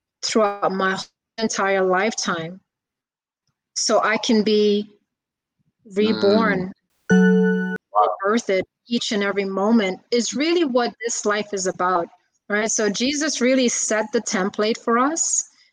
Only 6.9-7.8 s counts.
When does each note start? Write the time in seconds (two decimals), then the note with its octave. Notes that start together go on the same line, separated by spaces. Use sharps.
7.09 F#3 A4 F#6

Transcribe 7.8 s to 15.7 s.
mm. birthed each and every moment is really what this life is about right so jesus really set the template for us